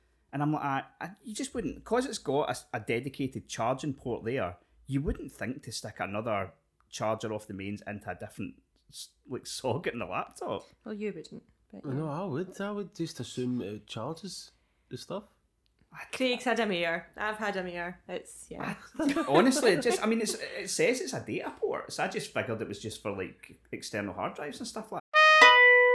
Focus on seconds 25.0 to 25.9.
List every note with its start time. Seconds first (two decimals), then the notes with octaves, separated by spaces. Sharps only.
25.15 D#5
25.42 B4